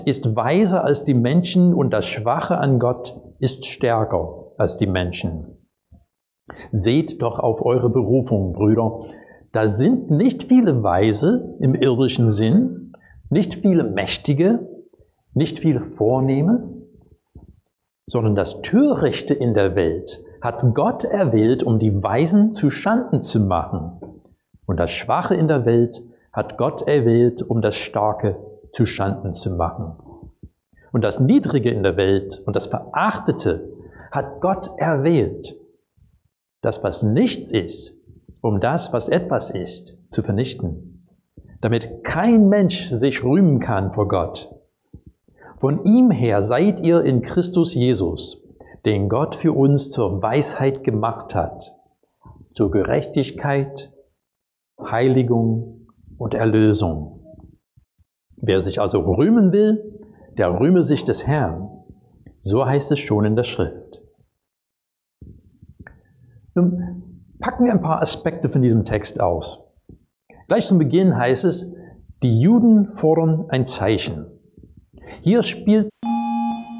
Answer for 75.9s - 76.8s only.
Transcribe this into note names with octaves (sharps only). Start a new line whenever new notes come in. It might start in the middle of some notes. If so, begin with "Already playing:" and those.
A#3 G#5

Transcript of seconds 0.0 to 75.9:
ist weiser als die Menschen und das Schwache an Gott ist stärker als die Menschen. Seht doch auf eure Berufung, Brüder. Da sind nicht viele Weise im irdischen Sinn, nicht viele Mächtige, nicht viele Vornehme, sondern das Törichte in der Welt hat Gott erwählt, um die Weisen zu Schanden zu machen. Und das Schwache in der Welt hat Gott erwählt, um das Starke zu Schanden zu machen. Und das Niedrige in der Welt und das Verachtete hat Gott erwählt. Das, was nichts ist, um das, was etwas ist, zu vernichten. Damit kein Mensch sich rühmen kann vor Gott. Von ihm her seid ihr in Christus Jesus, den Gott für uns zur Weisheit gemacht hat, zur Gerechtigkeit, Heiligung und Erlösung. Wer sich also rühmen will, der rühme sich des Herrn. So heißt es schon in der Schrift. Nun packen wir ein paar Aspekte von diesem Text aus. Gleich zum Beginn heißt es, die Juden fordern ein Zeichen. Hier spielt